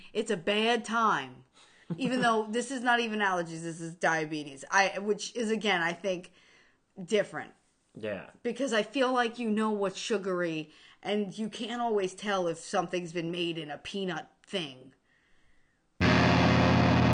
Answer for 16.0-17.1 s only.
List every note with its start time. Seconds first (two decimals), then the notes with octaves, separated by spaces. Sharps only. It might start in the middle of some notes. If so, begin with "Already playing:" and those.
16.01 F2 B2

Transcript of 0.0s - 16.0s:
It's a bad time. even though this is not even allergies, this is diabetes. I which is again, I think different yeah. because I feel like you know what's sugary and you can't always tell if something's been made in a peanut thing.